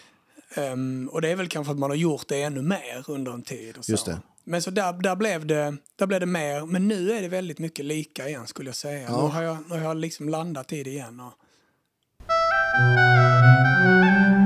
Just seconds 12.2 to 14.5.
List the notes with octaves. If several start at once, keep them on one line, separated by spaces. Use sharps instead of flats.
E5
G5
B2 G5
F#5
E5
C3 F#5
G5
F#3
F#5
A5
G3 G5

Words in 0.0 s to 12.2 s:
Ehm, och det är väl kanske att man har gjort det ännu mer under en tid. Och så. Just det. Men så där, där, blev det, där blev det mer. Men nu är det väldigt mycket lika igen skulle jag säga. Ja. Nu har jag, nu har jag liksom landat i det igen. Och,